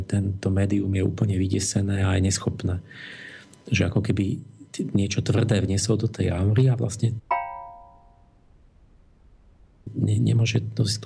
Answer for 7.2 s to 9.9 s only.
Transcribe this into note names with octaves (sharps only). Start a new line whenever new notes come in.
C#5 F5 G5 A#5 B5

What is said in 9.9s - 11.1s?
ne, nemôže dosť k